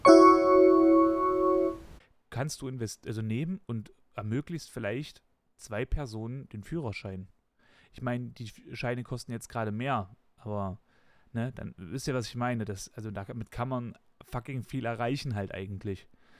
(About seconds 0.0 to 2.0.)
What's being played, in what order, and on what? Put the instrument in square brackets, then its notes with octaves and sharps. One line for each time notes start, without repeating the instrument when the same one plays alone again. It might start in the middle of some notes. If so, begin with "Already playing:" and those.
[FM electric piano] E4 F#4 C#5 C#6